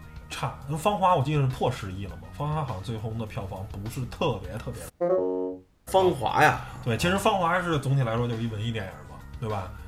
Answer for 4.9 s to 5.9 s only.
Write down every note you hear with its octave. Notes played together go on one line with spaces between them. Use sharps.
F3
F#3
F#2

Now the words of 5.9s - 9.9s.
芳华呀，对，其实《芳华》是总体来说就是一文艺电影嘛，对吧？